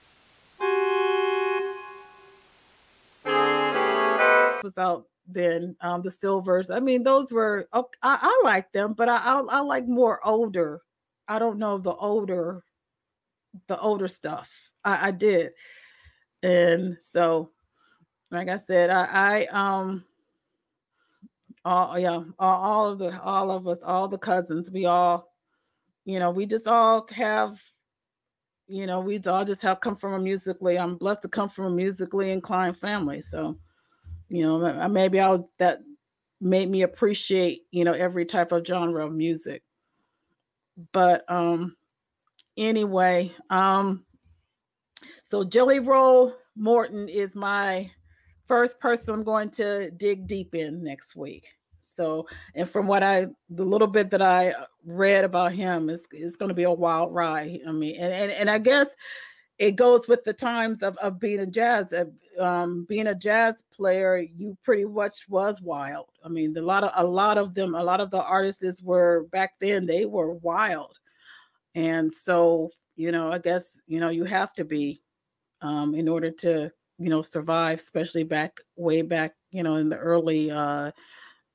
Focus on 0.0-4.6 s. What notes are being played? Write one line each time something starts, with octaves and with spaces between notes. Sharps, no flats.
F#4 G4 G#5 C6
D3 C4 G#4
A2 A3 B3 C#4 G4 G#4
B3 G4 A4 B4 C5 D#5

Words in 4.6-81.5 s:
was out then? Um, the Sylvers. I mean, those were I, I like them, but I, I I like more older. I don't know the older, the older stuff. I, I did, and so, like I said, I I um all yeah all, all of the all of us all the cousins we all you know we just all have you know, we all just have come from a musically, I'm blessed to come from a musically inclined family. So, you know, maybe I was that made me appreciate, you know, every type of genre of music. But um anyway, um so Jelly Roll Morton is my first person I'm going to dig deep in next week. So, and from what I, the little bit that I read about him, is it's going to be a wild ride. I mean, and, and and I guess it goes with the times of, of being a jazz uh, um, being a jazz player you pretty much was wild i mean a lot of a lot of them a lot of the artists were back then they were wild and so you know i guess you know you have to be um, in order to you know survive especially back way back you know in the early uh